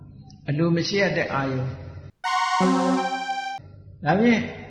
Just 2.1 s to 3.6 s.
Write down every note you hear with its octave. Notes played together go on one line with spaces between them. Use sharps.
F#5 A#5 C6 C#6
F#3 C4
G5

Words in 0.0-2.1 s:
အလိုမရှိရတဲ့အာယုံ